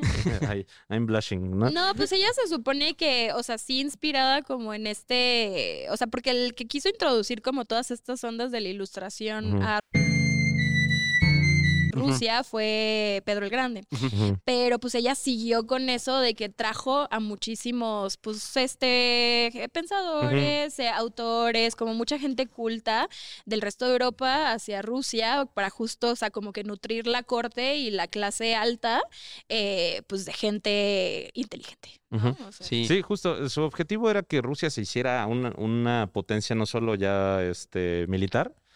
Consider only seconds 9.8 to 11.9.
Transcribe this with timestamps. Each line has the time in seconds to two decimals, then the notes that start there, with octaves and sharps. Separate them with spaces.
9.94 F#2 C#3 E3 A3 C7
10.58 B6
10.89 B6
11.21 F2 D3 F3 C#7
11.42 C7
11.63 B6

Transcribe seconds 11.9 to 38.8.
Rusia fue Pedro el Grande. Pero pues ella siguió con eso de que trajo a muchísimos, pues, este, pensadores, eh, autores, como mucha gente culta del resto de Europa hacia Rusia para justo, o sea, como que nutrir la corte y la clase alta, eh, pues, de gente inteligente. ¿no? Ujú. O sea, Sí. Sí, justo. Su objetivo era que Rusia se hiciera una, una potencia no solo ya este, militar,